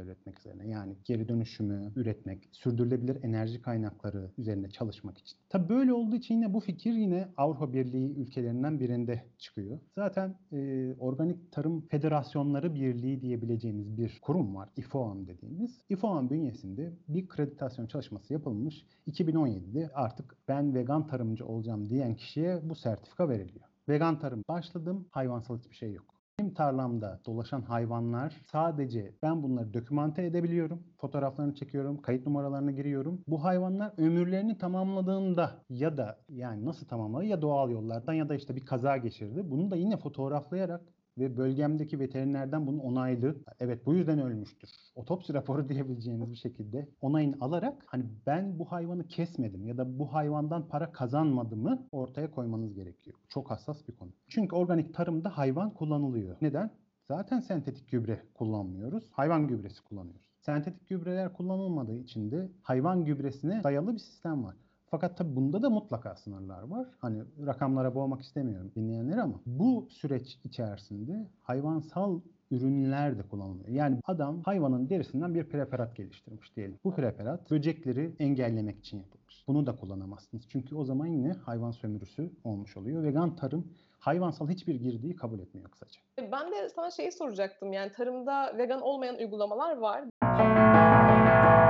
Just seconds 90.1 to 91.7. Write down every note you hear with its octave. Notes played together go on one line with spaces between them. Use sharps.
B1
A3
A2
E3
B1
A3
A2
E3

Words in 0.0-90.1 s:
üretmek üzerine. Yani geri dönüşümü üretmek, sürdürülebilir enerji kaynakları üzerinde çalışmak için. Tabii böyle olduğu için yine bu fikir yine Avrupa Birliği ülkelerinden birinde çıkıyor. Zaten e, Organik Tarım Federasyonları Birliği diyebileceğimiz bir kurum var. IFOAM dediğimiz. IFOAM bünyesinde bir kreditasyon çalışması yapılmış. 2017'de artık ben vegan tarımcı olacağım diyen kişiye bu sertifika veriliyor. Vegan tarım başladım, hayvansal hiçbir şey yok. Benim tarlamda dolaşan hayvanlar sadece ben bunları dokümante edebiliyorum. Fotoğraflarını çekiyorum, kayıt numaralarını giriyorum. Bu hayvanlar ömürlerini tamamladığında ya da yani nasıl tamamladı ya doğal yollardan ya da işte bir kaza geçirdi. Bunu da yine fotoğraflayarak ve bölgemdeki veterinerden bunun onaylı, evet bu yüzden ölmüştür. Otopsi raporu diyebileceğiniz bir şekilde onayını alarak hani ben bu hayvanı kesmedim ya da bu hayvandan para kazanmadımı ortaya koymanız gerekiyor. Çok hassas bir konu. Çünkü organik tarımda hayvan kullanılıyor. Neden? Zaten sentetik gübre kullanmıyoruz. Hayvan gübresi kullanıyoruz. Sentetik gübreler kullanılmadığı için de hayvan gübresine dayalı bir sistem var. Fakat tabi bunda da mutlaka sınırlar var. Hani rakamlara boğmak istemiyorum dinleyenler ama bu süreç içerisinde hayvansal ürünler de kullanılıyor. Yani adam hayvanın derisinden bir preparat geliştirmiş diyelim. Bu preparat böcekleri engellemek için yapılmış. Bunu da kullanamazsınız. Çünkü o zaman yine hayvan sömürüsü olmuş oluyor. Vegan tarım hayvansal hiçbir girdiği kabul etmiyor kısaca. Ben de sana şeyi soracaktım. Yani tarımda vegan olmayan uygulamalar var.